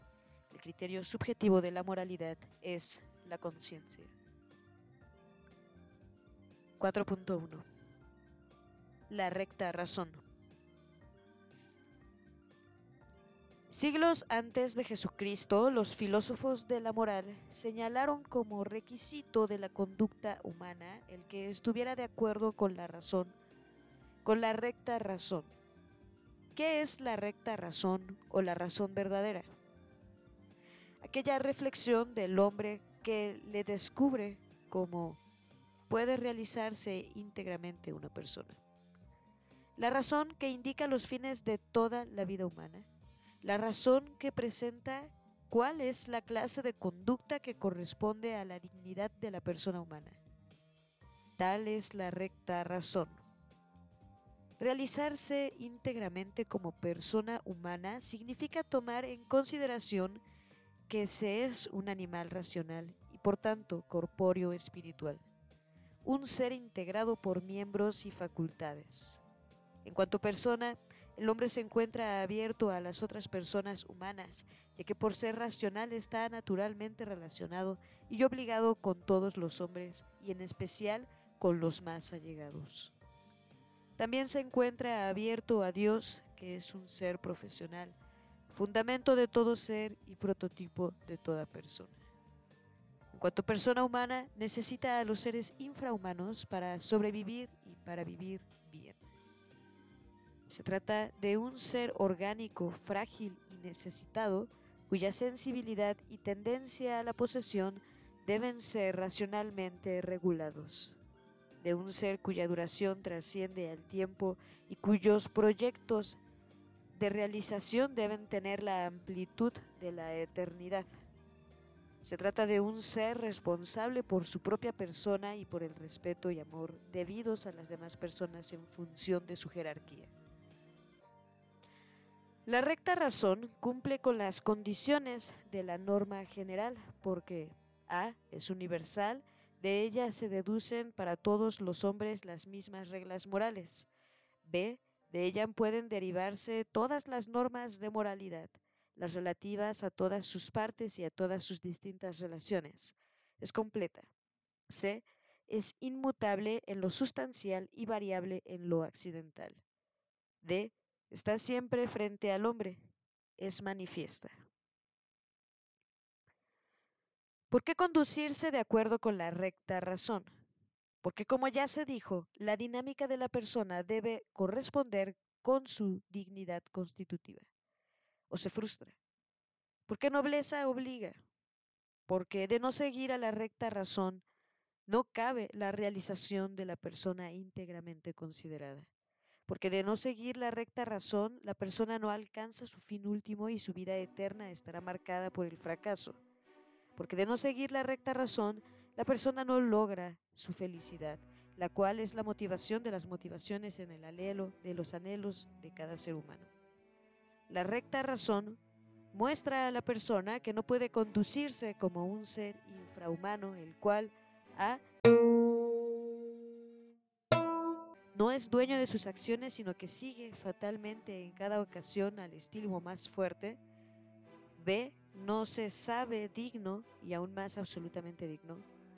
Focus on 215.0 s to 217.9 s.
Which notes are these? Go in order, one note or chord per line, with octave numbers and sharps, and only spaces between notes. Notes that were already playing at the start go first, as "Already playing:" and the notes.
A#3
E4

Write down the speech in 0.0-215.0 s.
El criterio subjetivo de la moralidad es la conciencia. 4.1 La recta razón. Siglos antes de Jesucristo, los filósofos de la moral señalaron como requisito de la conducta humana el que estuviera de acuerdo con la razón, con la recta razón. ¿Qué es la recta razón o la razón verdadera? Aquella reflexión del hombre que le descubre cómo puede realizarse íntegramente una persona. La razón que indica los fines de toda la vida humana la razón que presenta cuál es la clase de conducta que corresponde a la dignidad de la persona humana. Tal es la recta razón. Realizarse íntegramente como persona humana significa tomar en consideración que se es un animal racional y por tanto corpóreo espiritual, un ser integrado por miembros y facultades. En cuanto persona, el hombre se encuentra abierto a las otras personas humanas, ya que por ser racional está naturalmente relacionado y obligado con todos los hombres y en especial con los más allegados. También se encuentra abierto a Dios, que es un ser profesional, fundamento de todo ser y prototipo de toda persona. En cuanto persona humana, necesita a los seres infrahumanos para sobrevivir y para vivir bien. Se trata de un ser orgánico, frágil y necesitado, cuya sensibilidad y tendencia a la posesión deben ser racionalmente regulados. De un ser cuya duración trasciende al tiempo y cuyos proyectos de realización deben tener la amplitud de la eternidad. Se trata de un ser responsable por su propia persona y por el respeto y amor debidos a las demás personas en función de su jerarquía. La recta razón cumple con las condiciones de la norma general porque A es universal, de ella se deducen para todos los hombres las mismas reglas morales. B, de ella pueden derivarse todas las normas de moralidad, las relativas a todas sus partes y a todas sus distintas relaciones. Es completa. C, es inmutable en lo sustancial y variable en lo accidental. D, está siempre frente al hombre, es manifiesta. ¿Por qué conducirse de acuerdo con la recta razón? Porque como ya se dijo, la dinámica de la persona debe corresponder con su dignidad constitutiva, o se frustra. ¿Por qué nobleza obliga? Porque de no seguir a la recta razón, no cabe la realización de la persona íntegramente considerada porque de no seguir la recta razón, la persona no alcanza su fin último y su vida eterna estará marcada por el fracaso. Porque de no seguir la recta razón, la persona no logra su felicidad, la cual es la motivación de las motivaciones en el alelo de los anhelos de cada ser humano. La recta razón muestra a la persona que no puede conducirse como un ser infrahumano, el cual ha